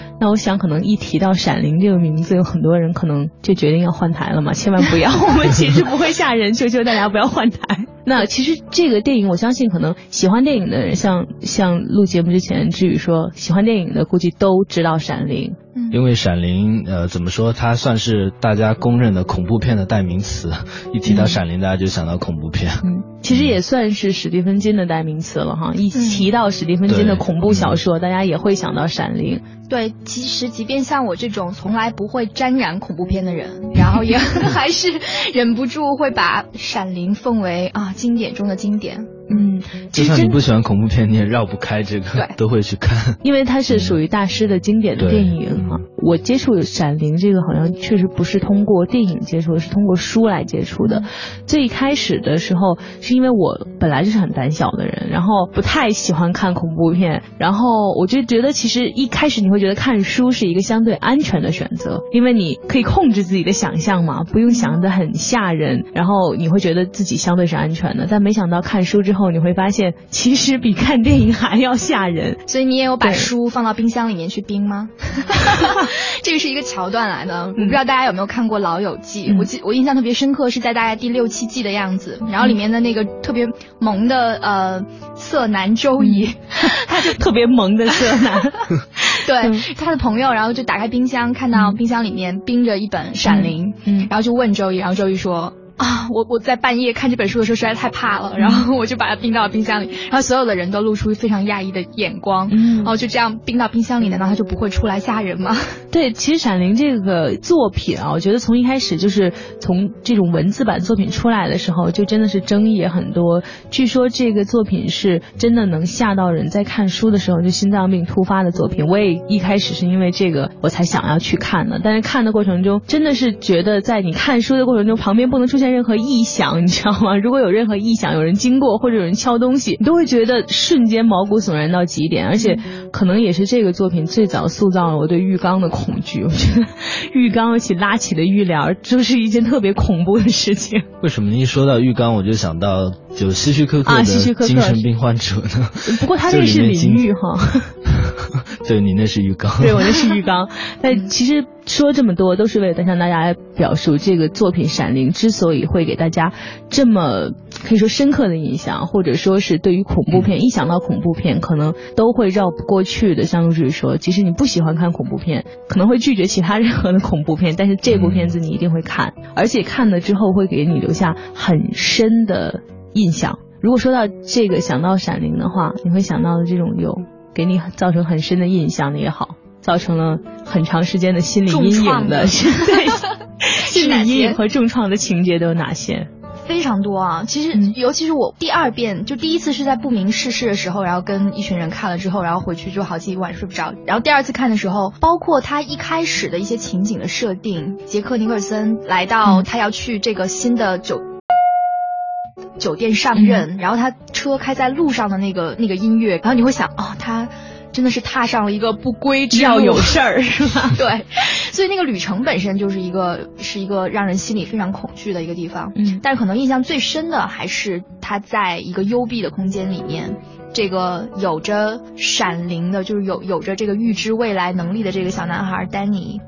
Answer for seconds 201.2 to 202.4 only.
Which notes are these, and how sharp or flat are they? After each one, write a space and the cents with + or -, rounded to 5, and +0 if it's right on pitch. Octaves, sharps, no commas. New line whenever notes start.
F5 +40